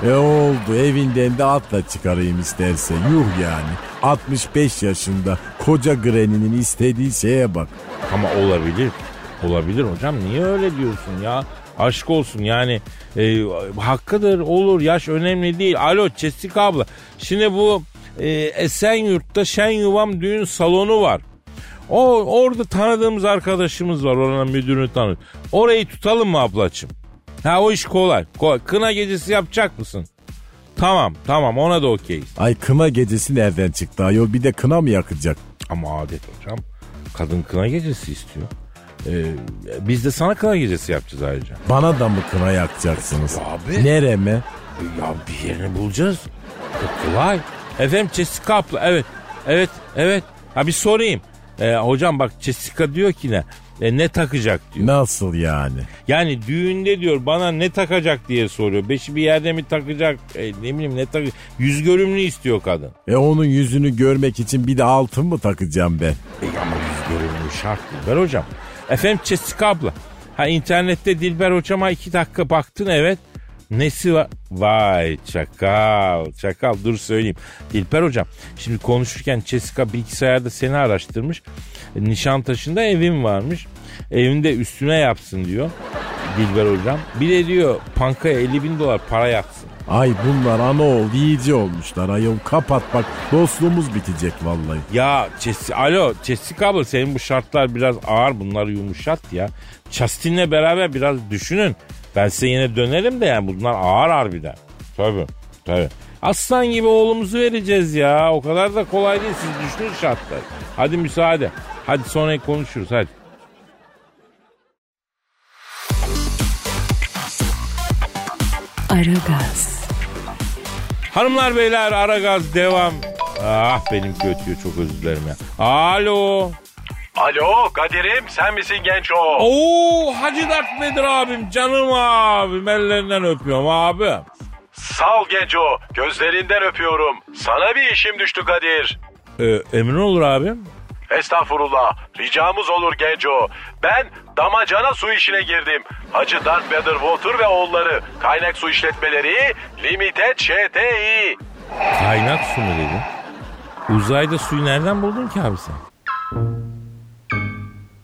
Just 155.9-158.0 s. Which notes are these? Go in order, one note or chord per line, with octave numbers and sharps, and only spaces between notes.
C6 E6 G#6
G1 A#2
G1 G#2 D6 G6 C#7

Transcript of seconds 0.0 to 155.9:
E oldu evinden de atla çıkarayım isterse. Yuh yani. 65 yaşında koca Granny'nin istediği şeye bak. Ama olabilir. Olabilir hocam. Niye öyle diyorsun ya? Aşk olsun yani e, hakkıdır olur yaş önemli değil. Alo Jessica abla şimdi bu e, Esenyurt'ta Şen Yuvam düğün salonu var. O orada tanıdığımız arkadaşımız var oranın müdürünü tanır. Orayı tutalım mı ablacığım? Ha o iş kolay. kolay. Kına gecesi yapacak mısın? Tamam tamam ona da okeyiz. Ay kına gecesi nereden çıktı ayol bir de kına mı yakacak? Ama adet hocam. Kadın kına gecesi istiyor. Ee, biz de sana kına gecesi yapacağız ayrıca. Bana da mı kına yakacaksınız? Abi. Nereme? Ya bir yerini bulacağız. Çok kolay. Efendim Jessica abla evet. Evet evet. Ha bir sorayım. Ee, hocam bak Jessica diyor ki ne? E, ne takacak diyor. Nasıl yani? Yani düğünde diyor bana ne takacak diye soruyor. Beşi bir yerde mi takacak? E, ne bileyim ne takacak? Yüz görümlü istiyor kadın. E onun yüzünü görmek için bir de altın mı takacağım ben? E, ama yüz görümlü şart Dilber hocam. Efendim Jessica abla. Ha internette Dilber hocama iki dakika baktın evet. Nesi var? Vay çakal çakal dur söyleyeyim. Dilber hocam şimdi konuşurken Jessica bilgisayarda seni araştırmış. E, Nişantaşı'nda evim varmış. Evinde üstüne yapsın diyor Dilber hocam. Bir de diyor pankaya 50 bin dolar para yatsın. Ay bunlar ana oğul iyice olmuşlar ayol kapat bak dostluğumuz bitecek vallahi. Ya Jessica, alo Jessica abla senin bu şartlar biraz ağır bunları yumuşat ya. Justin'le beraber biraz düşünün. Ben size yine dönerim de yani bunlar ağır harbiden. Tabii tabii. Aslan gibi oğlumuzu vereceğiz ya. O kadar da kolay değil siz düşünün şartları. Hadi müsaade. Hadi sonra konuşuruz hadi. Aragaz, Hanımlar beyler ara gaz devam. Ah benimki ötüyor çok özür dilerim ya. Alo. Alo Kadir'im sen misin genç o? Oo Hacı Dert Vedir abim canım abim ellerinden öpüyorum abi. Sağ ol genç o. Gözlerinden öpüyorum. Sana bir işim düştü Kadir. Ee, emin olur abim. Estağfurullah. Ricamız olur Genco. Ben damacana su işine girdim. Hacı Darth Vader Water ve oğulları. Kaynak su işletmeleri Limited ŞTİ. Kaynak su mu dedin? Uzayda suyu nereden buldun ki abi sen?